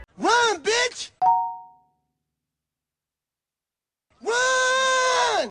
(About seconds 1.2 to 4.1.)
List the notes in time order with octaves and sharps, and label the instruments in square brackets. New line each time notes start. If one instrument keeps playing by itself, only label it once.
[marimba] F#5 A#5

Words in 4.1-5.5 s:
Run!